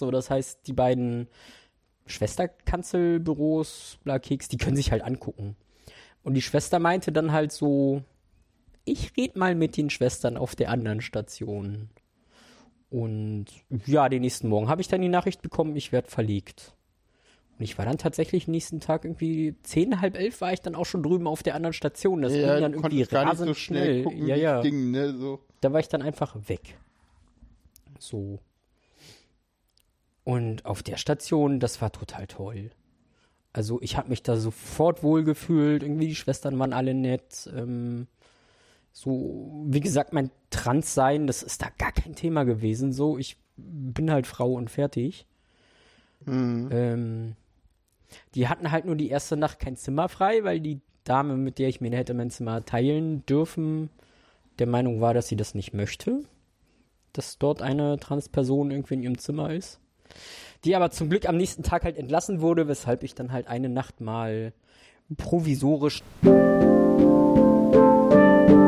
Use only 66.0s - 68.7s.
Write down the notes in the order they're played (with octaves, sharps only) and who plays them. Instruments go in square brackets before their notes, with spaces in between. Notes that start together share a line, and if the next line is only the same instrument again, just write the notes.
[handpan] F3 A3 C4 G4 D5
A3 D4 F4 C5
A3 D4 F4 C5
A3 C4 A4 C5
A3 C4 A4 C5
G3 D4 A4 D5
G3 D4 A4 D5